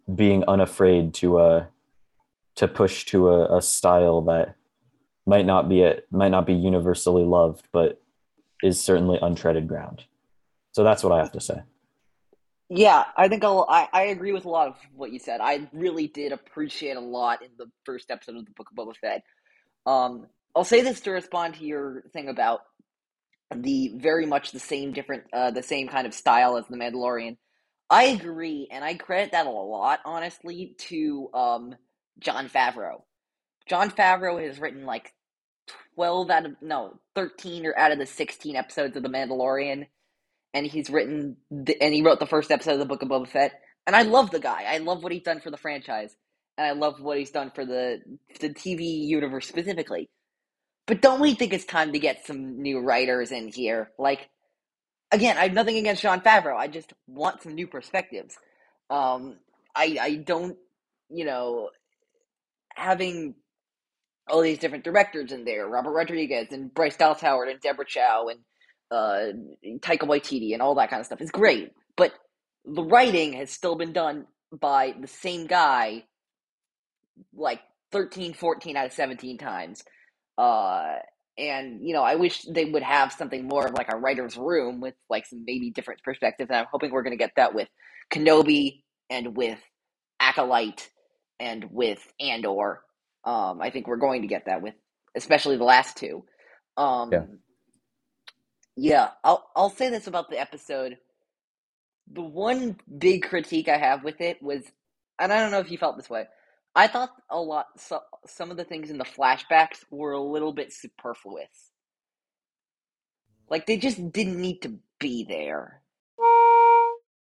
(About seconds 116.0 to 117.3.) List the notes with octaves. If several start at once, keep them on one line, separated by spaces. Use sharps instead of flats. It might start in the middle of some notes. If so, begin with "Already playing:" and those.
A#4